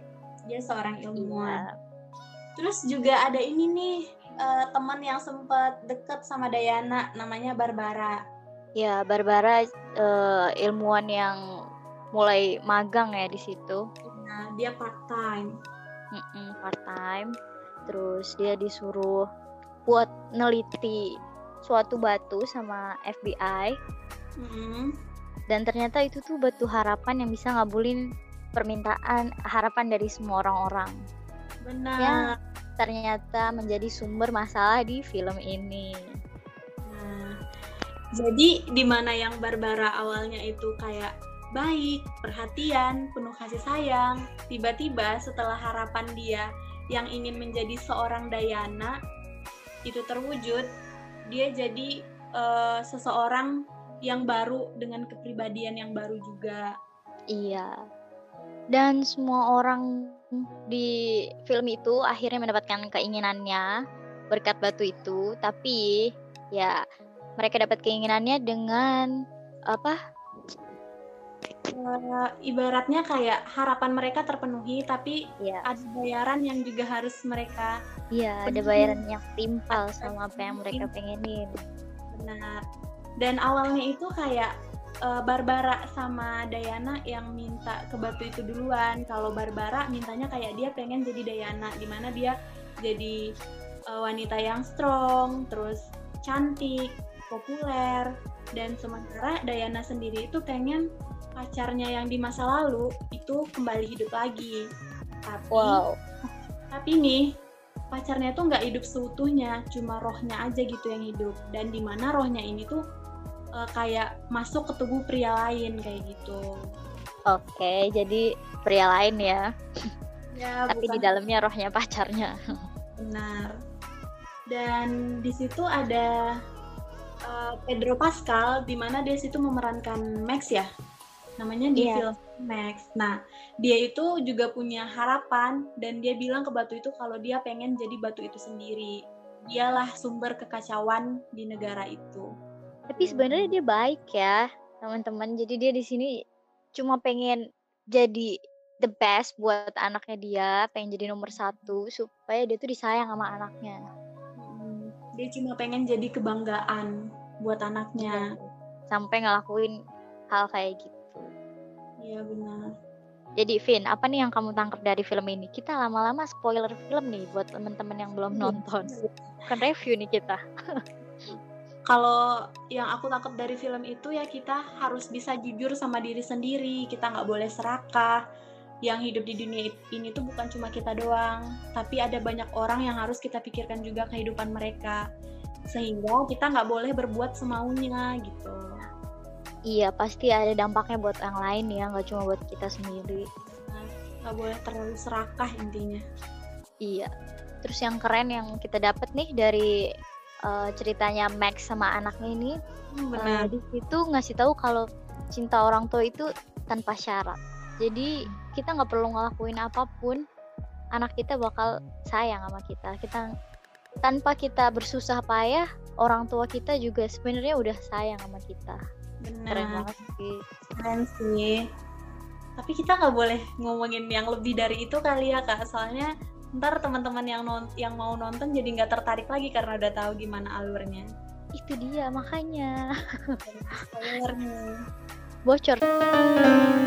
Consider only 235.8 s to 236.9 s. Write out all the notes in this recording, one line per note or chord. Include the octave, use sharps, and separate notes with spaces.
D#4
D#4
D4
C#4
C4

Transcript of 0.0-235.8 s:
Dia seorang ilmuwan. Iya. Terus juga ada ini nih eh, teman yang sempat deket sama Dayana, namanya Barbara. Ya, Barbara eh, ilmuwan yang mulai magang ya di situ. Nah, dia part time. Mm-mm, part time. Terus dia disuruh buat neliti suatu batu sama FBI Mm. dan ternyata itu tuh batu harapan yang bisa ngabulin permintaan harapan dari semua orang-orang. Benar. Ya. Ternyata menjadi sumber masalah di film ini. Nah, jadi di mana yang Barbara awalnya itu kayak baik, perhatian, penuh kasih sayang, tiba-tiba setelah harapan dia yang ingin menjadi seorang Dayana itu terwujud, dia jadi eh, seseorang yang baru dengan kepribadian yang baru juga. Iya. Dan semua orang di film itu akhirnya mendapatkan keinginannya berkat batu itu, tapi ya mereka dapat keinginannya dengan apa? Eh, ibaratnya kayak harapan mereka terpenuhi, tapi Ya, ada bayaran yang juga harus mereka iya ada bayaran yang timpal sama apa yang mereka pengenin. Benar. Dan awalnya itu kayak eh, Barbara sama Dayana yang minta ke batu itu duluan. Kalau Barbara mintanya kayak dia pengen jadi Dayana, di mana dia jadi eh, wanita yang strong, terus cantik, populer, dan sementara Dayana sendiri itu pengen pacarnya yang di masa lalu itu kembali hidup lagi. Tapi Wow. tapi nih pacarnya tuh nggak hidup seutuhnya, cuma rohnya aja gitu yang hidup. Dan di mana rohnya ini tuh eh, kayak masuk ke tubuh pria lain kayak gitu. Oke, jadi pria lain ya, Ya, tapi di bukan dalamnya rohnya pacarnya. benar. Dan di situ ada eh, Pedro Pascal, di mana dia situ memerankan Max ya, namanya di Iya. film Max. Nah, dia itu juga punya harapan dan dia bilang ke batu itu kalau dia pengen jadi batu itu sendiri. Dialah sumber kekacauan di negara itu. Tapi sebenarnya dia baik ya, teman-teman. Jadi dia di sini cuma pengen jadi the best buat anaknya dia, pengen jadi nomor satu supaya dia tuh disayang sama anaknya. Hmm, Dia cuma pengen jadi kebanggaan buat anaknya. Sampai ngelakuin hal kayak gitu. Iya benar. Jadi Vin, apa nih yang kamu tangkap dari film ini? Kita lama-lama spoiler film nih buat teman-teman yang belum nonton. Bukan review nih kita. Kalau yang aku tangkap dari film itu ya kita harus bisa jujur sama diri sendiri. Kita nggak boleh serakah. yang hidup di dunia ini tuh bukan cuma kita doang, tapi ada banyak orang yang harus kita pikirkan juga kehidupan mereka. Sehingga kita nggak boleh berbuat semaunya gitu. Iya, pasti ada dampaknya buat yang lain ya, nggak cuma buat kita sendiri. Nggak boleh terlalu serakah intinya. Iya. Terus yang keren yang kita dapat nih dari uh, ceritanya Max sama anaknya ini, Hmm, uh, di situ ngasih tahu kalau cinta orang tua itu tanpa syarat. Jadi kita nggak perlu ngelakuin apa pun, anak kita bakal sayang sama kita. Kita tanpa kita bersusah payah, orang tua kita juga sebenarnya udah sayang sama kita. Keren Benar. banget sih. Keren sih. Tapi kita nggak boleh ngomongin yang lebih dari itu kali ya kak. Soalnya ntar teman-teman yang non yang mau nonton jadi nggak tertarik lagi karena udah tahu gimana alurnya. Itu dia makanya Spoiler nih. bocor